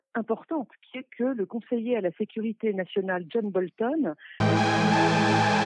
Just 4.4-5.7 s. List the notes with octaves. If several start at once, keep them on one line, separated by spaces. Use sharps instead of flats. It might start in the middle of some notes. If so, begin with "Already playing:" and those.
Already playing: A2 E3 G#3 G5
G#5
A5
G5